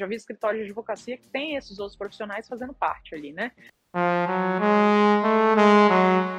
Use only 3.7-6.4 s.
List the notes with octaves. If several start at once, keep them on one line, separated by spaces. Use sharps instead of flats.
F3
F#3
G#3
A3
G#3
F#3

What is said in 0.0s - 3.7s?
Já vi escritórios de advocacia que tem esses outros profissionais fazendo parte ali, né?